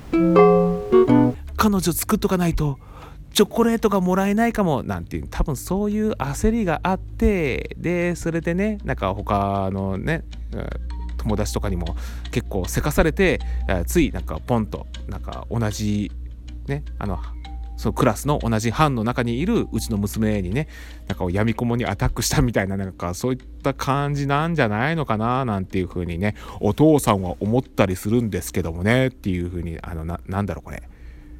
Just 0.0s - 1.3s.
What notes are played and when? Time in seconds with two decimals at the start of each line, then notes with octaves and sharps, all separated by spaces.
0.13 F3 E4
0.36 G#4 C5 F#5
0.92 A#3 F#4
1.08 B2 B3 D4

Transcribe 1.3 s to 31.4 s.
彼女作っとかないとチョコレートがもらえないかもなんていう多分そういう焦りがあってでそれでねなんか他のね友達とかにも結構せかされてついなんかポンとなんか同じねあのそのクラスの同じ班の中にいるうちの娘にねなんか闇雲にアタックしたみたいななんかそういった感じなんじゃないのかななんていう風にねお父さんは思ったりするんですけどもねっていう風にあのななんだろうこれ。